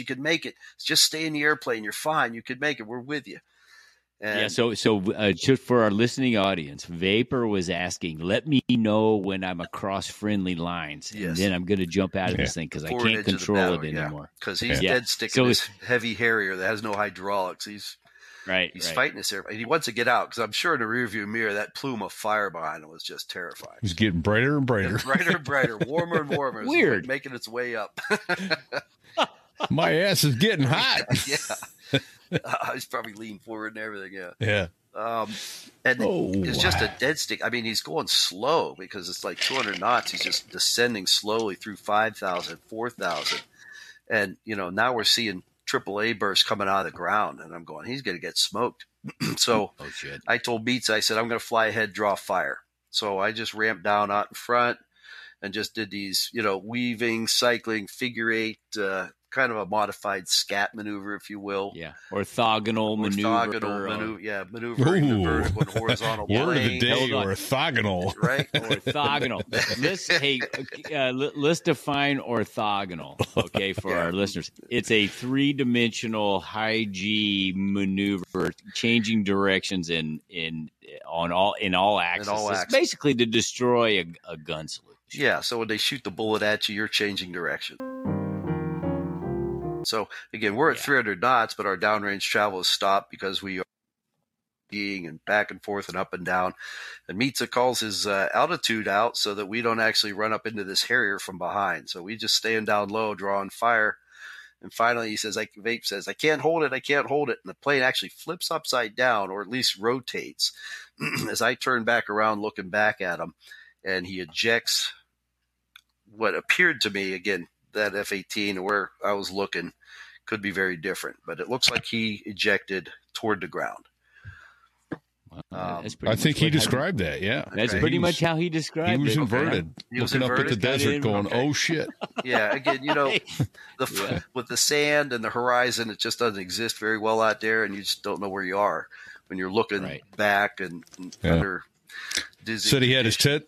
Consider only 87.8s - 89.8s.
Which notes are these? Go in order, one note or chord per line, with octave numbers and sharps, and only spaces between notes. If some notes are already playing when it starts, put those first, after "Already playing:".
Already playing: C4
G2 D#3
F2 D#3
F2 D#3 C#4
C#2 C3 F3 G4
D#3 F4